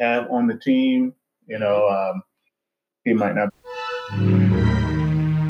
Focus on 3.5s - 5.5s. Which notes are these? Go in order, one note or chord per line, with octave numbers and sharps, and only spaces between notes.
B4 A5 E6 F#6
G#2 C#3 F#3
D#2 A2 A#4 B5 G6 B6
D#3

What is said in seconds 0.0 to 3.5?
have on the team, you know, um, he might not